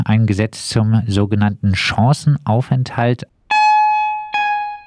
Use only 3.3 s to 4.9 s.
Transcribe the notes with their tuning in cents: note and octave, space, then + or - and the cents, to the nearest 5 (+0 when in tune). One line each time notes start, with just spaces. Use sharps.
G#5 +40
G#5 +0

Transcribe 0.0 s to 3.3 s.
ein Gesetz zum sogenannten Chancenaufenthalt